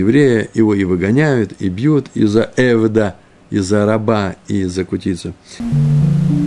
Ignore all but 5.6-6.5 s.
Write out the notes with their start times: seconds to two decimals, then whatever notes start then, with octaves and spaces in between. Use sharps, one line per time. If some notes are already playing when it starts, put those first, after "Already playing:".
Already playing: A#3
5.72 D3
6.02 F3
6.30 D4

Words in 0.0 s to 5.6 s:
еврея, его и выгоняют, и бьют из-за Эвда, из-за раба и из-за кутицы.